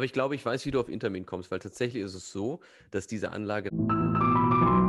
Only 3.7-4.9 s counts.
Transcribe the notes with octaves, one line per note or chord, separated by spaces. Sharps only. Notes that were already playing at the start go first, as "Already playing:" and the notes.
Already playing: A1
A2
E6
A1
E6
B2 D6
B5
B2
D6
B1 C6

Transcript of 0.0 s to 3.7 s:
ich glaube, ich weiß, wie du auf Intermin kommst, weil tatsächlich ist es so, dass diese Anlage